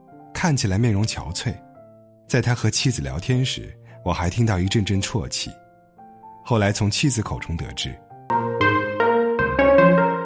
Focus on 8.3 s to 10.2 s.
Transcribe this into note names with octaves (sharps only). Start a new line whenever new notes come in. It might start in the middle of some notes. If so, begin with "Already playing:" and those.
Already playing: A#2 A#4 C5
G#2 C5
A#3 A#4
C#2 C5
C#4 C#5
F3 C5
A#4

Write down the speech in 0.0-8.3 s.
看起来面容憔悴。在他和妻子聊天时，我还听到一阵阵啜泣。后来从妻子口中得知，